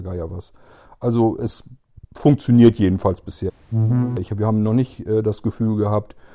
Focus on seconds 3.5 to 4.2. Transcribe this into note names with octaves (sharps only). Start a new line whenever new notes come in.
A2
B2